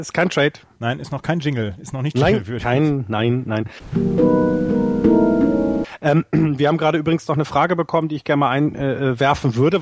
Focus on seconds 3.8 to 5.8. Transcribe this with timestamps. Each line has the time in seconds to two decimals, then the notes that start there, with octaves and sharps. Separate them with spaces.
3.92 A#2 D#3 F3 F#3 A#3 G4
4.18 G3 B3 D#4 A#4 B4
4.69 G#3 B3 A#4
5.04 A3 B3 D#4 E4 A4 A#4
5.41 C#4 D#4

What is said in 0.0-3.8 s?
ist kein Trade. Nein, ist noch kein Jingle, ist noch nicht Jingle. Nein, kein, nein, nein.